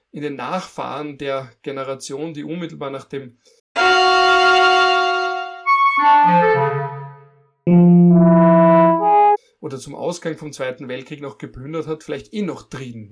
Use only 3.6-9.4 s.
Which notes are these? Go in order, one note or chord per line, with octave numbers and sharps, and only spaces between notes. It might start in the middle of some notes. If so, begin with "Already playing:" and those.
F#4 F5
C#6
C#6
D4
F3
A4
C#3
F3
E4
G#4